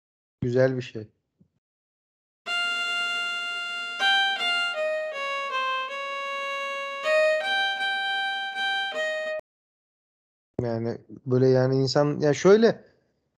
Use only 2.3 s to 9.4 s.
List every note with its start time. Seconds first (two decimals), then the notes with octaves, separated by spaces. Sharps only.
2.47 F5
3.99 G5
4.38 F5
4.75 D#5
5.13 C#5
5.51 C5
5.90 C#5
7.03 D#5
7.42 G5
7.79 G5
8.54 G5
8.93 D#5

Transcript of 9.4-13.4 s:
Yani böyle yani insan ya şöyle